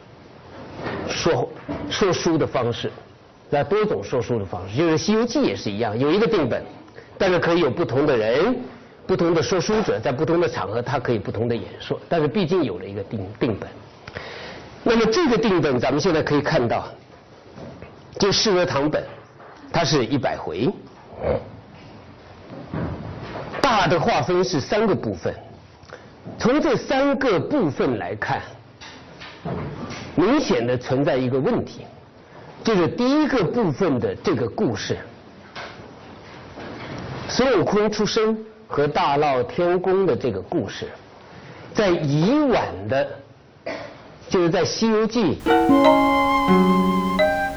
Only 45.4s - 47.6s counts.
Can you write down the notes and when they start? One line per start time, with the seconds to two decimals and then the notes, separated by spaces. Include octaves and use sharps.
45.46 E4 A#4 F#5 A5
45.69 C#4 C6
45.84 D#5 A#5
46.48 F#3 G3
47.19 D#5 G5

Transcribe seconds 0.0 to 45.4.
说说书的方式，那多种说书的方式，就是《西游记》也是一样，有一个定本，但是可以有不同的人、不同的说书者，在不同的场合，他可以不同的演说，但是毕竟有了一个定定本。那么这个定本，咱们现在可以看到，就《释德堂本》，它是一百回，大的划分是三个部分。从这三个部分来看，明显的存在一个问题。就是第一个部分的这个故事，孙悟空出生和大闹天宫的这个故事，在以往的，就是在《西游记》